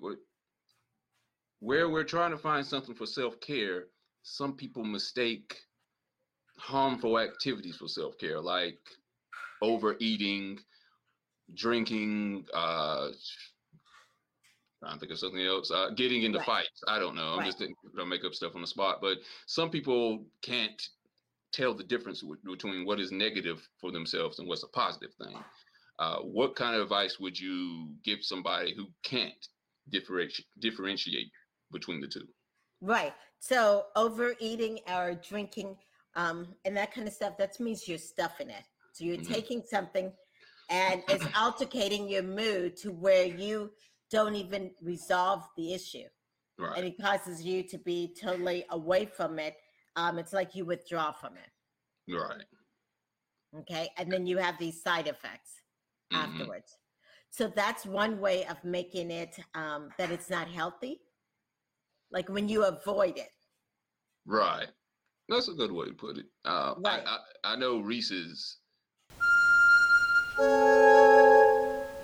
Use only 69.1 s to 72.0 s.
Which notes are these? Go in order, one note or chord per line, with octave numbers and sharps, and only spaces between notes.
F6
C4 A4 C#5 G#5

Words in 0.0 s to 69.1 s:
Where, where we're trying to find something for self care, some people mistake harmful activities for self care, like overeating, drinking. Uh, trying to think of something else. Uh, getting into Right. fights. I don't know. I'm Right. just gonna make up stuff on the spot. But some people can't tell the difference between what is negative for themselves and what's a positive thing. Uh, what kind of advice would you give somebody who can't differentiate differentiate between the two? Right. So overeating or drinking um, and that kind of stuff, that means you're stuffing it. So you're Mhm. taking something and it's altercating your mood to where you don't even resolve the issue. Right. And it causes you to be totally away from it um, it's like you withdraw from it. Right. Okay. And then you have these side effects Mhm. afterwards. So that's one way of making it um, that it's not healthy. Like when you avoid it. Right. That's a good way to put it. Uh, Right. I, I I know Reese's